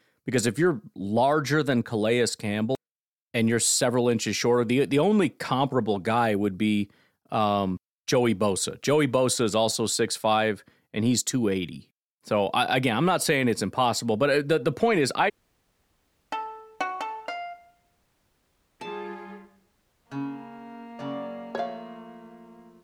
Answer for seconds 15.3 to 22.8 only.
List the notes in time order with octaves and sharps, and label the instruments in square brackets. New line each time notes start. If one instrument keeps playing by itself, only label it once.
[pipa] A4
F#4
A4
F5
[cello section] G3 F4 [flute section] G#4 [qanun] A5
[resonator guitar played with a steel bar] C#3 [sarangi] A#3
[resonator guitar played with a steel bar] C#3 F#3 D5
[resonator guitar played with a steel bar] F3 A3 [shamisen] C#5 F5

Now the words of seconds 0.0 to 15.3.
Because if you're larger than Calais Campbell, and you're several inches shorter. The the only comparable guy would be um, Joey Bosa. Joey Bosa is also 6'5 and he's 280. So I, again, I'm not saying it's impossible, but uh, the, the point is I